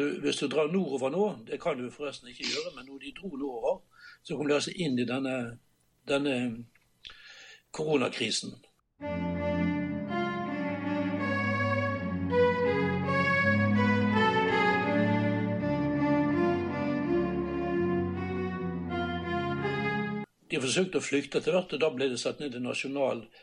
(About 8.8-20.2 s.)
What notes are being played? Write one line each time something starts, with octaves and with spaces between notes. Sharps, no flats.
F2 F3 A3 D4
D4
F#2 C#3 G#3
F4
G#2 F#3 C#4 D4
D4
G#2 G#3 B3 C#5
F#2 F3 A3 C#4
B4
F#2 C#3 F3 G#4
C#5
G#2 G#3 B3
B4
B2 F#3 C#4 A4
G#4
A2 F#3 A3 D4
D2 C#3 F3 D4
D4
F#2 C#3 G#3 B3 F4
D4
D2 D3 F#3 C#4 F4
F4
F#2 C#3 F#3 B3
F#4
F2 F3 B3
F4
C#3 F3 G#3 F4
G#4